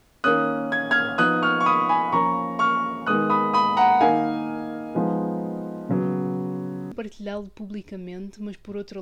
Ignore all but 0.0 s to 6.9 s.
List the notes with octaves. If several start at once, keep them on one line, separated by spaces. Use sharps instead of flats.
D#3 A#3 C#4 D#6 F#6
G#6
F6 G#6
F3 B3 D#4 D#6 F#6
C#6 F6
C#6
B5 D#6
G#5 B5
F3 A#3 C#4 A#5 C#6
C#6 F6
D#3 G#3 B3 D#6 F#6
B5 D#6
B5 D#6
F#5 A#5
D#3 A#3 D#4 F5 G#5
F3 G#3 B3 D#4
C#3 F#3 B3